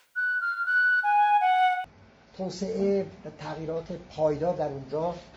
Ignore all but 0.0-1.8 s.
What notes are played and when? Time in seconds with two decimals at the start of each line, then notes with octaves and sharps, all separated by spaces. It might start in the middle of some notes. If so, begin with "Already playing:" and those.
0.16 F#6
0.41 F6
0.66 F#6
1.03 G#5
1.41 F#5